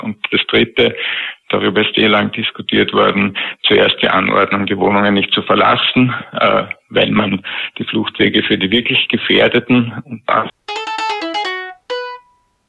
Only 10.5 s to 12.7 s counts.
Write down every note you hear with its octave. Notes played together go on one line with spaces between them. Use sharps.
G#4
A4
A4
A4
G#4
E4
G#4
F#4
B4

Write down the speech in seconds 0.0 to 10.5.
Und das Dritte, darüber ist eh lang diskutiert worden, zuerst die Anordnung, die Wohnungen nicht zu verlassen, äh, weil man die Fluchtwege für die wirklich Gefährdeten und